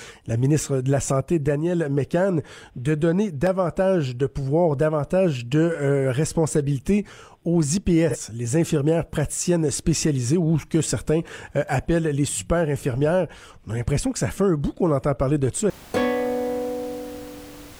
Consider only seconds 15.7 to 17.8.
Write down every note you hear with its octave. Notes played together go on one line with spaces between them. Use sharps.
B3 D4 C#5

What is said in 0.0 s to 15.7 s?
la ministre de la Santé Danielle McCann, de donner davantage de pouvoir, davantage de responsabilités aux IPS, les infirmières praticiennes spécialisées ou que certains euh, appellent les super infirmières. On a l'impression que ça fait un bout qu'on entend parler de ça.